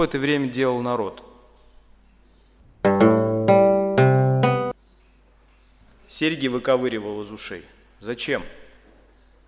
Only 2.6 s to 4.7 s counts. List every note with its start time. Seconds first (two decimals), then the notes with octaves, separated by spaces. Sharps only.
2.85 G2
3.00 A2
3.48 G3
3.98 C3
4.43 B3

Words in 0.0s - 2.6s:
это время делал народ?